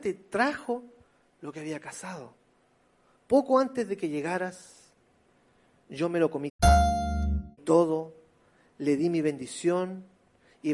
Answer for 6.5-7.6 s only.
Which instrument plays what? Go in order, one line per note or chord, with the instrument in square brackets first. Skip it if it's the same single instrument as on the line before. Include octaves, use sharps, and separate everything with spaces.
[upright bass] D2 G3 [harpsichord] F5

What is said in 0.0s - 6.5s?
te trajo lo que había cazado? Poco antes de que llegaras, yo me lo comí